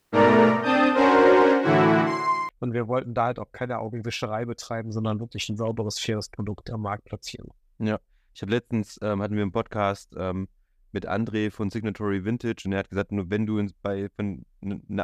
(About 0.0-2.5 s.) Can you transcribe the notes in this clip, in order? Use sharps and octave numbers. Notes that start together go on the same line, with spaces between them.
G#2 B2 A3 A#4 D5 A#5
C4 D4 A5 D#6 G6
C#4 D4 F#4 A#4 C5
A2 D3 E3 E4 F#4
C6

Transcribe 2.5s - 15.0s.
und wir wollten da halt auch keine Augenwischerei betreiben, sondern wirklich ein sauberes, faires Produkt am Markt platzieren. Ich habe letztens, ähm, hatten wir einen Podcast ähm, mit André von Signatory Vintage und er hat gesagt, nur wenn du bei wenn eine